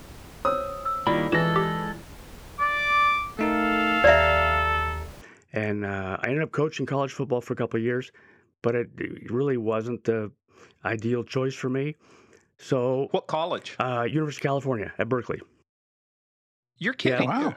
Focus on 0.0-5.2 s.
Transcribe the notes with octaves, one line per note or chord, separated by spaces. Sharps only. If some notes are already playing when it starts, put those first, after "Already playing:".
C5 C#5 D#6 E6
E6
D#3 G3 A#3 E4 F4 D5 B5
E3 G#3 E4 G#4 A4 A#6 E7
G4
D5 D6
A3 D#4 A4 A#4 F5
D#2 G4 D5 E5 A#5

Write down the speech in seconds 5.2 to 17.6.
And uh, I ended up coaching college football for a couple of years, but it really wasn't the ideal choice for me. So, what college? Uh, University of California at Berkeley. You're kidding? Yeah, wow.